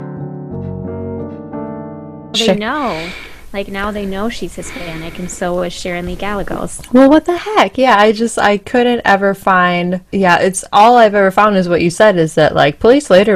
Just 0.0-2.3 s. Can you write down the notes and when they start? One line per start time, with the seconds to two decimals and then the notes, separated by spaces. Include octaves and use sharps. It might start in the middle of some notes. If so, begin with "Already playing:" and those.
Already playing: D3 F#3 C4
0.17 D3 F#3 C4
0.50 F#1 F#2 F#3 A#3
0.84 F#1 F#2 F#3 A#3
1.17 D#3 A3 D4
1.52 D#3 A3 D4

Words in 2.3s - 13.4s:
the they know. Like now they know she's Hispanic, and so is Sharon Lee Gallegos. Well, what the heck? Yeah, I just I couldn't ever find. Yeah, it's all I've ever found is what you said is that like police later